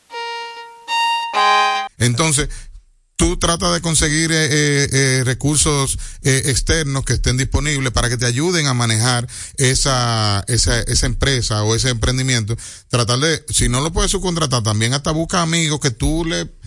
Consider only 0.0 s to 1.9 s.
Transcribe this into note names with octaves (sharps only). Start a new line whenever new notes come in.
A#4
A#5
G#3 G5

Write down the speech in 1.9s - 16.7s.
Entonces, tú tratas de conseguir eh, eh, eh, recursos eh, externos que estén disponibles para que te ayuden a manejar esa, esa, esa empresa o ese emprendimiento. Tratar de, si no lo puedes subcontratar, también hasta busca amigos que tú le,